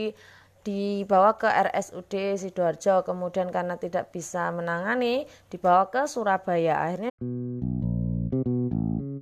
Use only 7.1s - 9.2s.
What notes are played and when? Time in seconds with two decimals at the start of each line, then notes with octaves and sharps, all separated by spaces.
7.21 B2
7.62 B1
7.82 A#1
8.32 C3
8.46 B2
8.71 A1
8.99 C#3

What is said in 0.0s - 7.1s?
dibawa ke RSUD Sidoarjo kemudian karena tidak bisa menangani dibawa ke Surabaya. Akhirnya